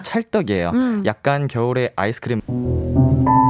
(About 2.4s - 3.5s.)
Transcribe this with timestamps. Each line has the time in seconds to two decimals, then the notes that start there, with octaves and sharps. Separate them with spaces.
2.48 B2
2.64 E1
2.80 E1
2.96 C3
3.11 C3
3.26 A5 B5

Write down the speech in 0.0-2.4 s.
찰떡이에요. 음. 약간 겨울에 아이스크림